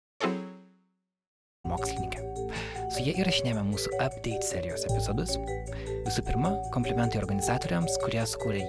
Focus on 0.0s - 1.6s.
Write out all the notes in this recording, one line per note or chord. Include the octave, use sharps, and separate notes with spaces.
F#3 C4 E4 G#4 A4 C#5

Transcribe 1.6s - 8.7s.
mokslininkė. Su jie įrašinėjome mūsų update serijos epizodus. Visų pirma, komplimentai organizatoriams, kurie sukūrė